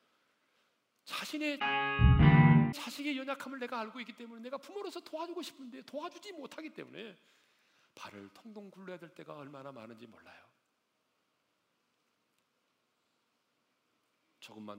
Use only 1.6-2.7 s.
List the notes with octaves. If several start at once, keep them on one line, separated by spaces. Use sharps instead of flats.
C#4 G#4
D#1 C2 F2
G2 A#2 D3 E3 G3 A#3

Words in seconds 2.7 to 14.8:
자식의 연약함을 내가 알고 있기 때문에 내가 부모로서 도와주고 싶은데 도와주지 못하기 때문에 발을 통통 굴려야 될 때가 얼마나 많은지 몰라요. 조금만